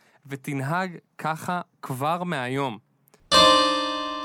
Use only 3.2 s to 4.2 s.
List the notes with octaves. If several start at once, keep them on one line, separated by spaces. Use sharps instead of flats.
D4 D#4 C5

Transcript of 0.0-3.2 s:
ותנהג ככה כבר מהיום.